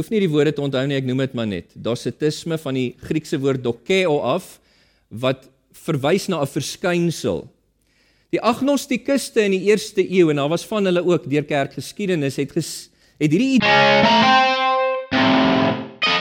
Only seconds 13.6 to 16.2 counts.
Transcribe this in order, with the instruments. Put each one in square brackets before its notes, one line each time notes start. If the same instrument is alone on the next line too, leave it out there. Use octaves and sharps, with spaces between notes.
[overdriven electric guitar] G#3 C#4
A3 A#5
C5 G5
A2 C3
A4 D#5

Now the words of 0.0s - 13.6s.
hoef nie die woorde te onthou nie, ek noem dit maar net. Docetisme van die Griekse woord dokeo af wat verwys na 'n verskynsel. Die agnostikuste in die eerste eeu en daar was van hulle ook deur kerkgeskiedenis het ges, het hierdie